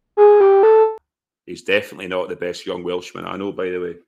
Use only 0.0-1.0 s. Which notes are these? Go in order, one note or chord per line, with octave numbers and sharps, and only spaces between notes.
G#4
G4
A4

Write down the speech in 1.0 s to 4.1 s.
He's definitely not the best young Welshman I know, by the way.